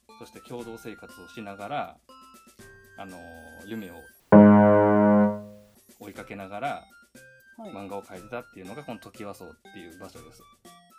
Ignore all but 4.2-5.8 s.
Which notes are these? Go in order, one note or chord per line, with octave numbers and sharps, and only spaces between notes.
G#2